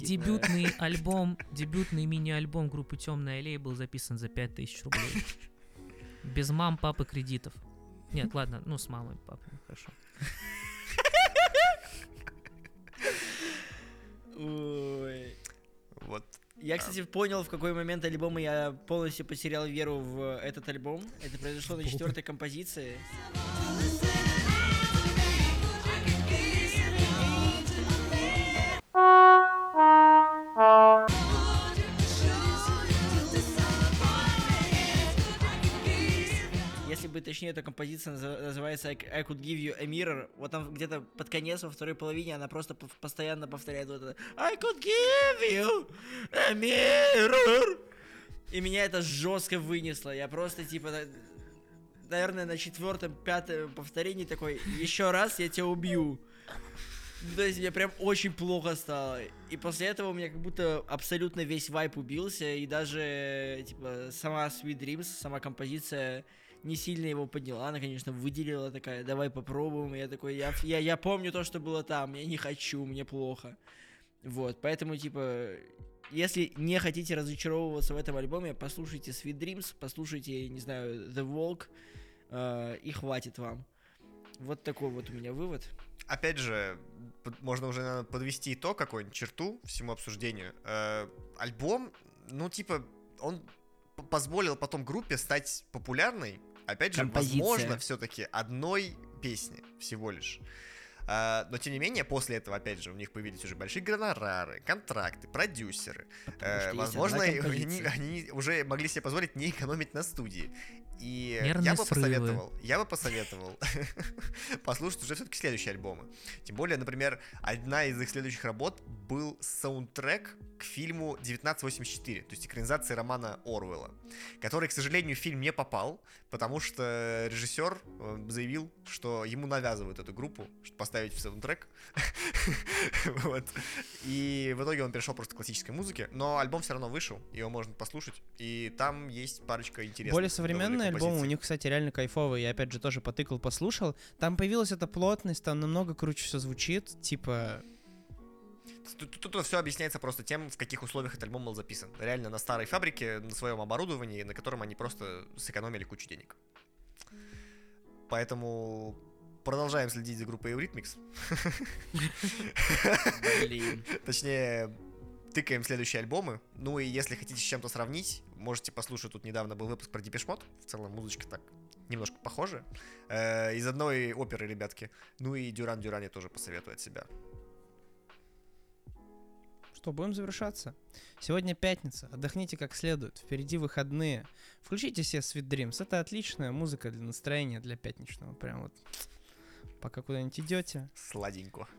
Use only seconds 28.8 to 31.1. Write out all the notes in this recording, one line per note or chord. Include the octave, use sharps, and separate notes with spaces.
F#4
D#4
A3